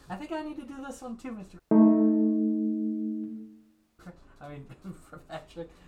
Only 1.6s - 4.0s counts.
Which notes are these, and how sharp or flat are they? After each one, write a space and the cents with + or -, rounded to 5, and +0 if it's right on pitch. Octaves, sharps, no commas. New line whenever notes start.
A3 +0 D#4 +15